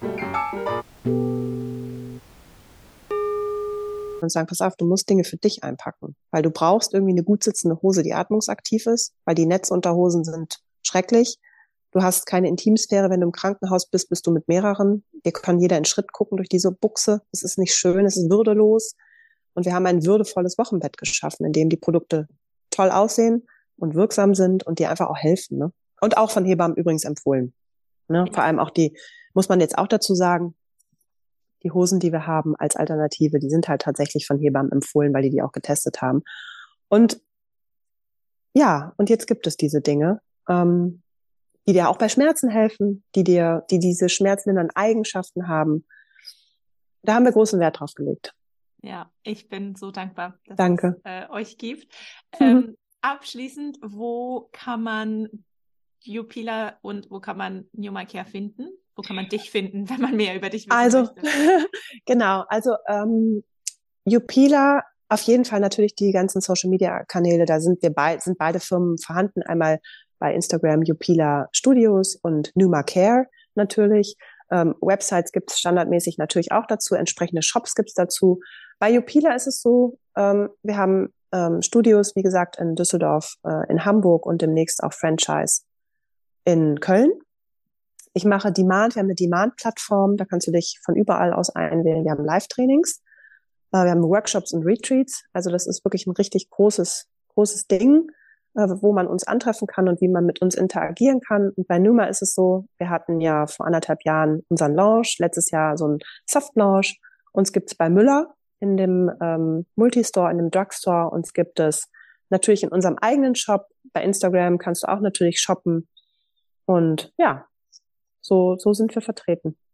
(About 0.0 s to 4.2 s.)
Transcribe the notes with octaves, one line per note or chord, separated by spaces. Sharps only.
B2 G3 A3
F#2 G4 C7 D7
G#5 A5 D6 E6 C#7
G3 A#4
A#2 G#4 A#4 D5 B5
B2 B3 G4 A4
G#4